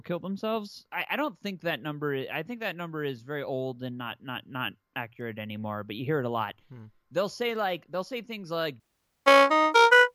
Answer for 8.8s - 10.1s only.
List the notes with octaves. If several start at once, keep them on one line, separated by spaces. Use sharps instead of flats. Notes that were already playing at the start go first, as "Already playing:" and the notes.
C#4
D#4
A#4
B4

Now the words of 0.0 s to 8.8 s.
kill themselves. I, I don't think that number. Is, I think that number is very old and not not not accurate anymore. But you hear it a lot. Hmm. They'll say like they'll say things like